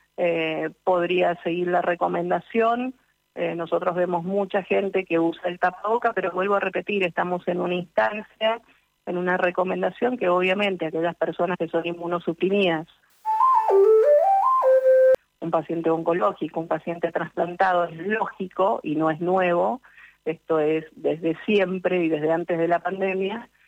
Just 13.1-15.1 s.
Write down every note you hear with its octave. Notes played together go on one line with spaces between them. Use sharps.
A5
C6
A5
G4
A4
D5
E5
G5
C6
C5
C5